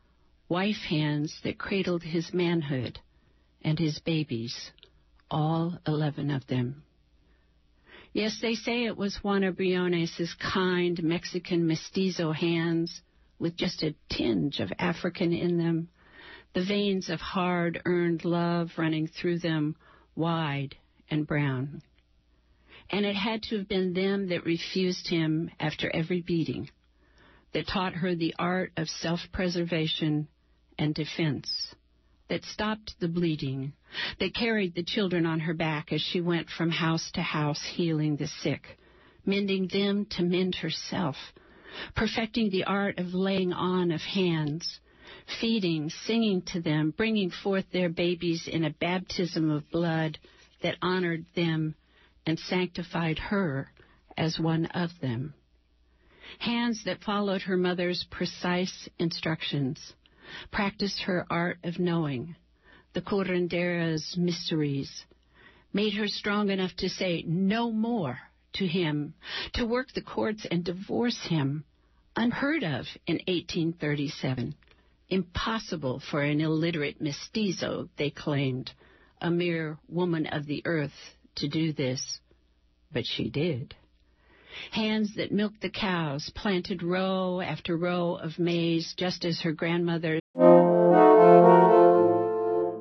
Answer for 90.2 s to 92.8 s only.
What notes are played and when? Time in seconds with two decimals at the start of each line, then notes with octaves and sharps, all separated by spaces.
90.37 F3 C4 D#4
90.63 A3
90.89 A3 D#4 F#4
91.16 F3 F4 A4
91.41 A3 F#4 A#4
91.67 F3 F4 A4
91.94 A2
92.20 A2
92.45 F3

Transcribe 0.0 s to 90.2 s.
wife hands that cradled his manhood and his babies, all eleven of them. Yes, they say it was Juana Briones' kind Mexican mestizo hands with just a tinge of African in them, the veins of hard earned love running through them, wide and brown. And it had to have been them that refused him after every beating, that taught her the art of self preservation and defense that stopped the bleeding, that carried the children on her back as she went from house to house healing the sick, mending them to mend herself, perfecting the art of laying on of hands, feeding, singing to them, bringing forth their babies in a baptism of blood that honored them and sanctified her as one of them. Hands that followed her mother's precise instructions practiced her art of knowing, the curandera's mysteries, made her strong enough to say no more to him, to work the courts and divorce him, unheard of in 1837. Impossible for an illiterate mestizo, they claimed, a mere woman of the earth to do this. But she did hands that milked the cows, planted row after row of maize, just as her grandmother